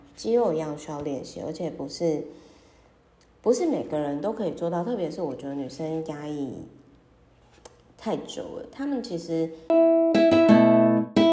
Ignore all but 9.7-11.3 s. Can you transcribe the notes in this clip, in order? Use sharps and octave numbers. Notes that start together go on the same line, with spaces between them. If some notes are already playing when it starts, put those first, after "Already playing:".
Already playing: E4 E5
E4 E5
E4 E5
B2 A3 E4
E4 E5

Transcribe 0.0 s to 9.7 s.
肌肉一样需要练习，而且不是不是每个人都可以做到，特别是我觉得女生压抑太久了，她们其实